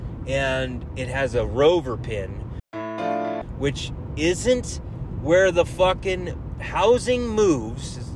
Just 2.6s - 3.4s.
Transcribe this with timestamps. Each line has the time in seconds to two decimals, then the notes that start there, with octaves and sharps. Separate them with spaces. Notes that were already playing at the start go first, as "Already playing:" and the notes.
2.73 A2 E4
2.98 F3 A3 D4 F4
3.24 A2 E4